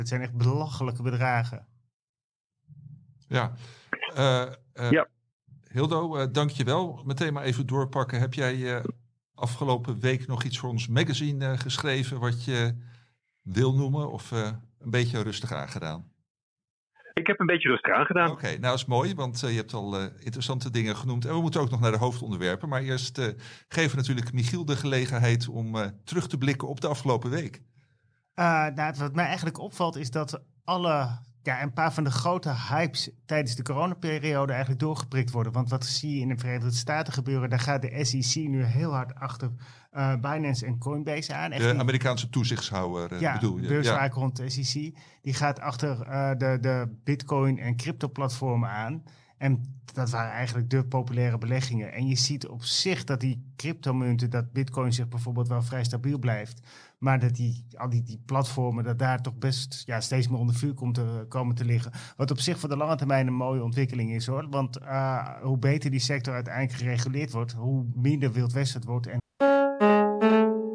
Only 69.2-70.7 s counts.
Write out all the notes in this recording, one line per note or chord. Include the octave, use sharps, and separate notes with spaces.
C#4
G#3
A3